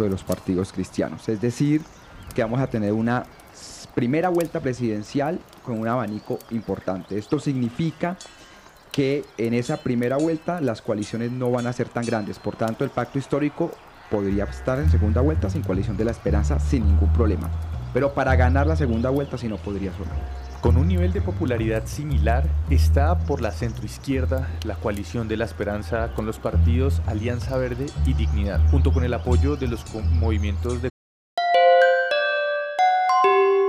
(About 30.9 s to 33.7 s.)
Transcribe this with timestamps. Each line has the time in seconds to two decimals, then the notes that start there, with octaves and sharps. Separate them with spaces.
31.38 F5
31.54 C5
31.82 G6
32.11 D5
32.79 F#5
33.09 C6
33.24 G4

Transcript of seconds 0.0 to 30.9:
de los partidos cristianos. Es decir, que vamos a tener una primera vuelta presidencial con un abanico importante. Esto significa que en esa primera vuelta las coaliciones no van a ser tan grandes. Por tanto, el pacto histórico podría estar en segunda vuelta sin coalición de la esperanza sin ningún problema. Pero para ganar la segunda vuelta si no podría sonar. Con un nivel de popularidad similar está por la centroizquierda la coalición de la esperanza con los partidos Alianza Verde y Dignidad, junto con el apoyo de los movimientos de